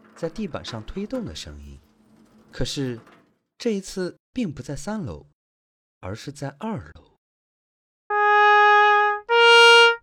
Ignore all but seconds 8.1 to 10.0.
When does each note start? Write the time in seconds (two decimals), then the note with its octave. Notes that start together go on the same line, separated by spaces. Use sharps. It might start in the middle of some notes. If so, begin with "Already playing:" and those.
Already playing: G#4
9.31 A#4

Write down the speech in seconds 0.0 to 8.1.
在地板上推动的声音，可是这一次并不在三楼，而是在二楼。